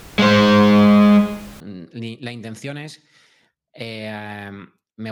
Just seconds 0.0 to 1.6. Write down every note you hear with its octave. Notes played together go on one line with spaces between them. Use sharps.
G#3 C5